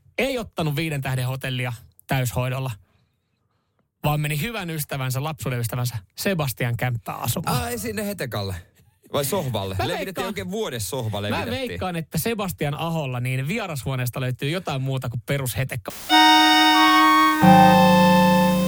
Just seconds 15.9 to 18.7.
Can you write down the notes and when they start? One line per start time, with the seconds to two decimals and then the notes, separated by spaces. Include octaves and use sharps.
16.10 D#4 F#5 A#5
16.76 C#6
17.41 G#1 F#3 C5 G5 A5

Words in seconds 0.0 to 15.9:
ei ottanut viiden tähden hotellia täyshoidolla, vaan meni hyvän ystävänsä, lapsuuden ystävänsä Sebastian kämppää asumaan. Ai sinne hetekalle. Vai sohvalle? Mä veikkaan- oikein vuodessa sohva Mä levitettiin. veikkaan, että Sebastian Aholla niin vierashuoneesta löytyy jotain muuta kuin perushetekka.